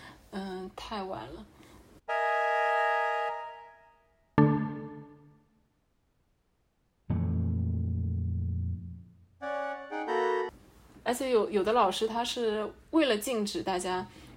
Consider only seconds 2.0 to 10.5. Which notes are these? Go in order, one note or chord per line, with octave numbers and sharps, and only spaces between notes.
A#4 D#5 E5 G#5 A#5
D3 A3 D4 A4
F2 A#2 E3 A3
C#4 C#5 D5 F#5
D#4 G#4 F#5 G5
A#3 F#4 A4 A#5 B5 G6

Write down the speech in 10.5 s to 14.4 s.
而且有有的老师他是为了禁止大家